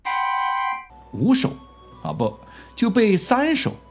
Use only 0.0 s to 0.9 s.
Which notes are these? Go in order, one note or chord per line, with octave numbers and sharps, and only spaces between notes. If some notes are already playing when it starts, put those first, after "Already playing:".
F#5 G5 B5 C6